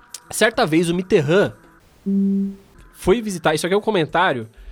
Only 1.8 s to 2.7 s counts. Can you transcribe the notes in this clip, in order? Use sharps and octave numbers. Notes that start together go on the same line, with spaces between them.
G3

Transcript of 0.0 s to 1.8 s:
certa vez o Mitterrand